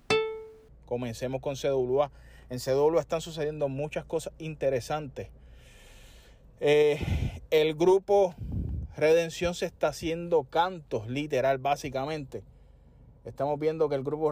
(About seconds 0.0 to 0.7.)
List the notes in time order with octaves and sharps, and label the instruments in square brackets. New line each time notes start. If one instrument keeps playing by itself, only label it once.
[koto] A4